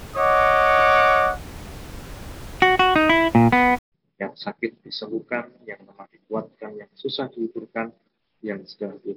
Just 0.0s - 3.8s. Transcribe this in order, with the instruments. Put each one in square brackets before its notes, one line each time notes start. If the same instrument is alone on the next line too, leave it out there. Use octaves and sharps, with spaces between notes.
[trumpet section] C#5 D#5 F#5 D6
[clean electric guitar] F#4
F#4
D#4
E4
A#2
B3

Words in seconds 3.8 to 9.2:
yang sakit disembuhkan, yang lemah dikuatkan, yang susah dihiburkan, yang sedang